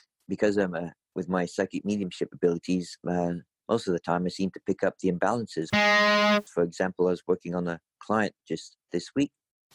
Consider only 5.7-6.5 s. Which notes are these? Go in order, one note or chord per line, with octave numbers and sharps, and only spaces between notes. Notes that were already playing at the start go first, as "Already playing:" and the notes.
G#3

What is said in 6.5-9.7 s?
For example, I was working on a client just this week,